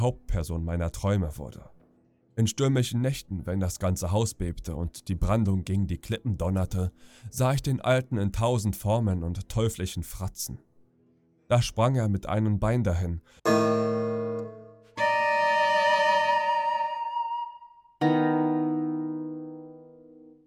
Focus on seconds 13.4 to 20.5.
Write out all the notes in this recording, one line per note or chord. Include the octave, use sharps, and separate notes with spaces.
A2 D#3
D5 D#5 A#5
D#3 B3 E4 A#5